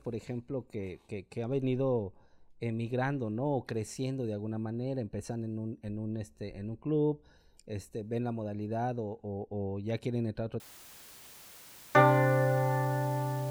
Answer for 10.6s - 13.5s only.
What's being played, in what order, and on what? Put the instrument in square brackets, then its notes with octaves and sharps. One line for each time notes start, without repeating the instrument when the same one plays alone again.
[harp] C3 [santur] D4